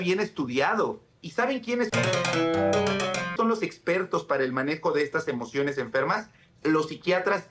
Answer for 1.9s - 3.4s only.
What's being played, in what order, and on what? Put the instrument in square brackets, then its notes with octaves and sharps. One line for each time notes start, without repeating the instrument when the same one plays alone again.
[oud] A#2 [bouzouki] F3
[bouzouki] F#3
F3
F3
E3
[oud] G2
[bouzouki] G#3
G3
F#3
F3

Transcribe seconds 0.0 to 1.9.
bien estudiado. ¿Y saben quiénes